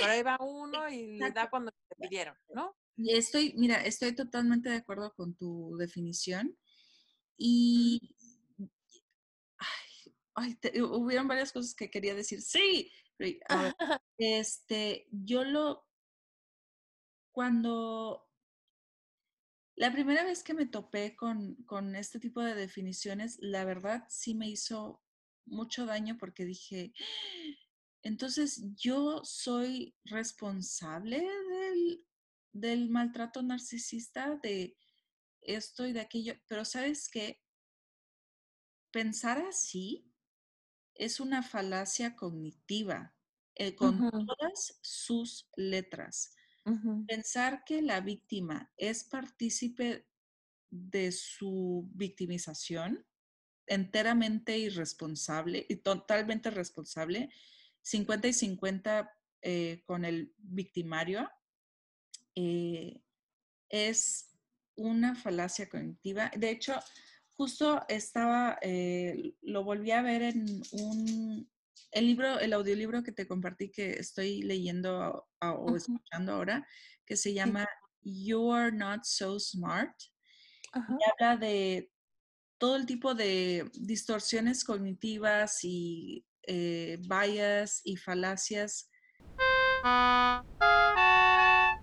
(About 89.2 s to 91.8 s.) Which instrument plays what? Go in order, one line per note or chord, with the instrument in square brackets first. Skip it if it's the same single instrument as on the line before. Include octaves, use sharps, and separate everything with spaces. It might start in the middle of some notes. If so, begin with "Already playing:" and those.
[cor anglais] C5
B3
[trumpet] G#4 [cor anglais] F5
[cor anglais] F#4 [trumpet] A5
[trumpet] A5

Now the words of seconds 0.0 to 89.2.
Pero ahí va uno y le da cuando te pidieron, ¿no? Estoy, mira, estoy totalmente de acuerdo con tu definición. Y ay, hubieron varias cosas que quería decir. Sí, este, yo lo, cuando la primera vez que me topé con, con, este tipo de definiciones, la verdad sí me hizo mucho daño porque dije, entonces yo soy responsable del del maltrato narcisista, de esto y de aquello, pero sabes qué, pensar así es una falacia cognitiva eh, con todas sus letras. Pensar que la víctima es partícipe de su victimización, enteramente irresponsable y totalmente responsable, 50 y 50 eh, con el victimario, eh, es una falacia cognitiva. De hecho, justo estaba, eh, lo volví a ver en un, el libro, el audiolibro que te compartí que estoy leyendo o escuchando ahora, que se llama You Are Not So Smart. Y habla de todo el tipo de distorsiones cognitivas y eh, bias y falacias